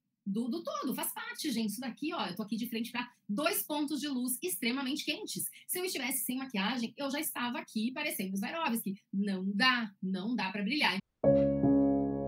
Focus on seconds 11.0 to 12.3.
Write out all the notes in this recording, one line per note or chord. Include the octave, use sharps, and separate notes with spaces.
C#2 C#5
C#3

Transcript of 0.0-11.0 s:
do, do todo, faz parte, gente. Isso daqui, ó, eu tô aqui de frente para dois pontos de luz extremamente quentes. Se eu estivesse sem maquiagem, eu já estava aqui parecendo Swarovski. Não dá, não dá para brilhar.